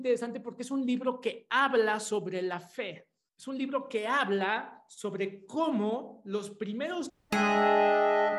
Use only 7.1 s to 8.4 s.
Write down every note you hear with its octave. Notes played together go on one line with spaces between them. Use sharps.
G#3 D4 G#4 D#5 E5 G5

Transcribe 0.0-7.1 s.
interesante porque es un libro que habla sobre la fe. Es un libro que habla sobre cómo los primeros